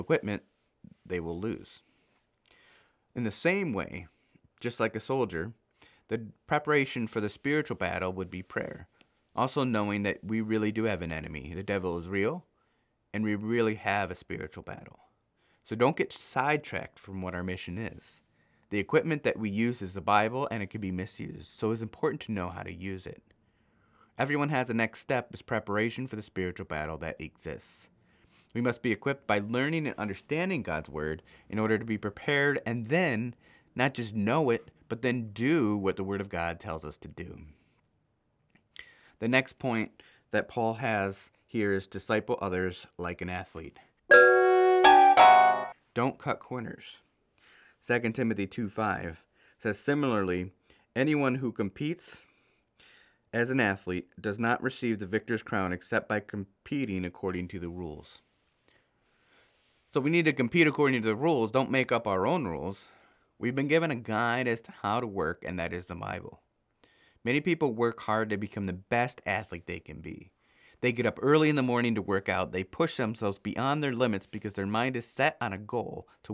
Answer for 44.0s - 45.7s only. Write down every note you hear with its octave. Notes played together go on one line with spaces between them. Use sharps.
F#4 B4 D5
D4 G5 G#5
C3 G#3 F#4 F5 F#5 A#5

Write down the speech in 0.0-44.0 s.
equipment, they will lose. In the same way, just like a soldier, the preparation for the spiritual battle would be prayer. Also, knowing that we really do have an enemy. The devil is real, and we really have a spiritual battle. So don't get sidetracked from what our mission is. The equipment that we use is the Bible, and it can be misused, so it's important to know how to use it. Everyone has a next step as preparation for the spiritual battle that exists. We must be equipped by learning and understanding God's Word in order to be prepared and then not just know it, but then do what the Word of God tells us to do. The next point that Paul has here is disciple others like an athlete.